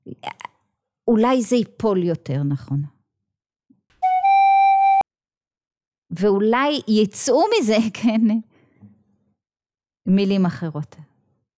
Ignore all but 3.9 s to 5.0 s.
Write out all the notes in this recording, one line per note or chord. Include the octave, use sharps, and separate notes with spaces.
F#5
G5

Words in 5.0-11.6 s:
ואולי יצאו מזה, כן, מילים אחרות.